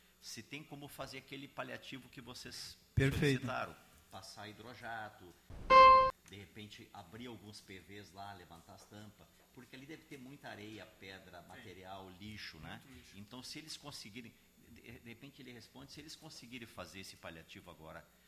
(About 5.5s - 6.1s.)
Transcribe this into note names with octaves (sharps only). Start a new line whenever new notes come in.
C5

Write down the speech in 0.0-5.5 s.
se tem como fazer aquele paliativo que vocês Perfeito. solicitaram, passar hidrojato,